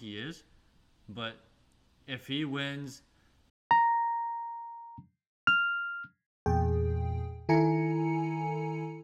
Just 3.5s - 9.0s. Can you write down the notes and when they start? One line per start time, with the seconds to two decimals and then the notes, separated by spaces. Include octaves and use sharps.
3.71 A#5
5.47 F6
6.46 E2 A#2 G#4 G5
7.49 D#3 E4 A4 G#5 A#5 C#7